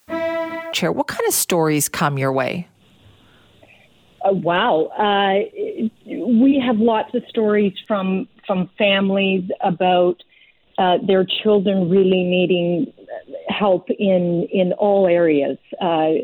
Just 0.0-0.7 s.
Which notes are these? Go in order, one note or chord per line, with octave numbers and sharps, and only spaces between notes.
E4